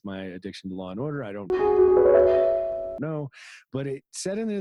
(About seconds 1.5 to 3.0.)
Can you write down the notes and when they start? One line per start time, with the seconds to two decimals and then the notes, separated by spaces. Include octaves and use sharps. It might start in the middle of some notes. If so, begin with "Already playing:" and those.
Already playing: F#4
1.59 G#4
1.78 F#4
1.88 G#4
1.97 B4
2.05 C#5
2.14 E5